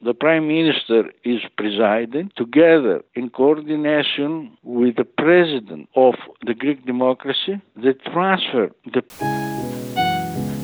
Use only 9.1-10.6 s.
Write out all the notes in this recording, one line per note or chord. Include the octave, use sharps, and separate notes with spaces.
C#3 G#3 E4 G#4 G#5
B2 G#3 C#4 G#4 B4
F#2 E3 G#3 F#5
C#2 C#3 G#3 B3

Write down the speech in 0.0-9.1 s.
the Prime Minister is presiding, together in coordination with the President of the Greek democracy, they transfer the